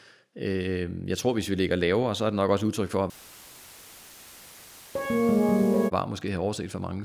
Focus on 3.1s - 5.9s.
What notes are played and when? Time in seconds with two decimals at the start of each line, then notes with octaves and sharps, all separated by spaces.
4.95 C#5
5.10 A#3
5.29 G#3
5.49 G3
5.62 A3
5.74 C#5